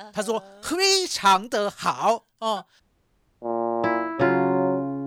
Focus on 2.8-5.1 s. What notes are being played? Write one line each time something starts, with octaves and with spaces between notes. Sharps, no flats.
A#2
E4
C#3 F#3 F4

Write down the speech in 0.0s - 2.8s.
他说非常的好哦。